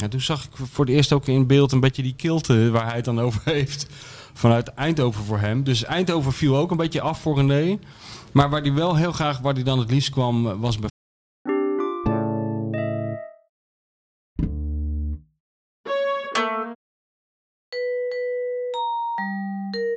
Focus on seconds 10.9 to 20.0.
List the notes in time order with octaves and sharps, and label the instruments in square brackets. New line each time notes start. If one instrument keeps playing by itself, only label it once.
[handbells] C4 D4 G4
F4 D6
[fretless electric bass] A2 C#3 [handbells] D5 A5
[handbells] D#5 E5
[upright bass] D2 D3
[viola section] C#5
[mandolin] A3 [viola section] A#3
[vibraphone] B4
B4
A#5
G3
A#4